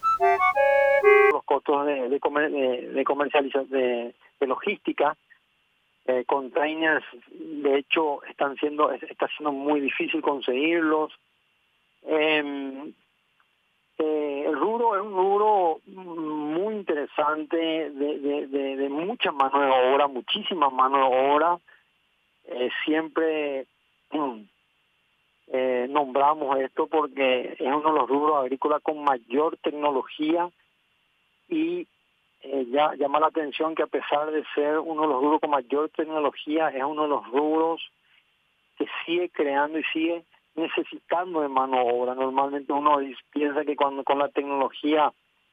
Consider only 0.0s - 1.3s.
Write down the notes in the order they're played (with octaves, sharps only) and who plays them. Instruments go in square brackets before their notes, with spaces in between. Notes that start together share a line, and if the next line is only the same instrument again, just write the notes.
[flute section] E6
G4 F5 A5
F#5 C#6 D6
C#5 D5 G#5
G4 G#4 C#6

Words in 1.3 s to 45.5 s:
los costos de de, comer, de, comercialización de, de logística eh, containers de hecho están siendo está siendo muy difícil conseguirlos. Em, eh, el rubro es un rubro muy interesante de, de, mucha mano de obra muchísima mano de obra. Eh, siempre eh, nombramos esto porque es uno de los rubros agrícolas con mayor tecnología y eh, ya llama la atención que a pesar de ser uno de los rubros con mayor tecnología, es uno de los rubros que sigue creando y sigue necesitando de mano de obra. Normalmente uno piensa que cuando con la tecnología